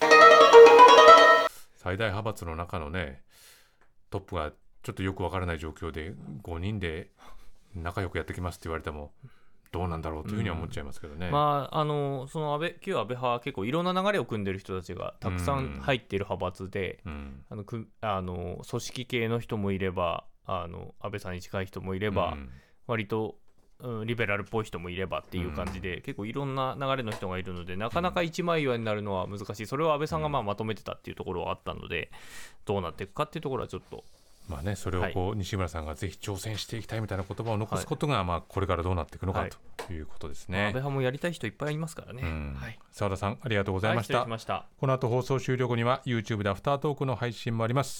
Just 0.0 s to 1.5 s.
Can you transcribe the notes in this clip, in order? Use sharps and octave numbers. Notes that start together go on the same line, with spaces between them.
D#3 A#3
D#5
E5
D#5
C#5
A#4
G#4
B4
C#5
D#5
E5
D#5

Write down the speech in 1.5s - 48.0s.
最大派閥の中のね トップがちょっとよくわからない状況で5人で 仲良くやってきますって言われてもどうなんだろうというふうには思っちゃいますけどね。まあ、あの、その安倍、旧安倍派は結構いろんな流れを組んでる人たちがたくさん入っている派閥で、うん。あの、くあの、組織系の人もいれば、あの、安倍さんに近い人もいれば、うん。割と、うんリベラルっぽい人もいればっていう感じで、結構いろんな流れの人がいるので、なかなか一枚岩になるのは難しい。それを安倍さんがまあまとめてたっていうところはあったので、どうなっていくかっていうところはちょっとまあね、それをこう、西村さんがぜひ挑戦していきたいみたいな言葉を残すことが、まあ、これからどうなっていくのかはいということですまあ安倍ね。派もやりたい人いっぱいいますからね。うんはい。澤田さん、ありがとうございました。しました。この後放送終了後には YouTube でアフタートークの配信もあります。